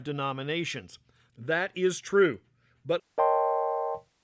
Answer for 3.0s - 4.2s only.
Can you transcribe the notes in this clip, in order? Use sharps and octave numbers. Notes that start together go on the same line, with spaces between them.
A#4 C#5 D#5 G5 A5 C6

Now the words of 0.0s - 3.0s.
denominations. That is true. But